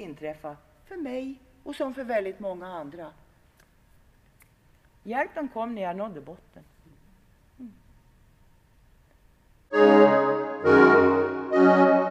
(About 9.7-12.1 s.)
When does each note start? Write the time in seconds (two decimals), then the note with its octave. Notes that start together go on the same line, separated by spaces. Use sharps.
9.72 C#3 G#3 D#4 G#4 C#5
10.62 F#2 D#3 G#3 F#4 A#4
11.52 F#3 C#4 F#4 D#5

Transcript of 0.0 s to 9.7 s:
inträffade för mig och som för väldigt många andra. Hjälpen kom när jag nådde botten. Mm.